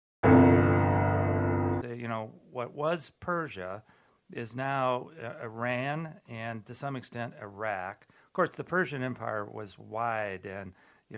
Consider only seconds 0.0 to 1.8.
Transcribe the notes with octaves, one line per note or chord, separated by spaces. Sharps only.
G1 C2 F2 A4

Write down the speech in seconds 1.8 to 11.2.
uh, you know, what was Persia is now uh, Iran and to some extent Iraq. Of course, the Persian Empire was wide and, you